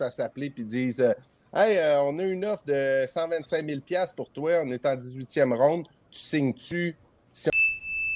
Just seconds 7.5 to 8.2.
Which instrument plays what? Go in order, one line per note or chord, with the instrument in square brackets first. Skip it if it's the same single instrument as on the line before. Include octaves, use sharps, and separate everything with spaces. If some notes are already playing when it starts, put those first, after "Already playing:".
[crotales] E7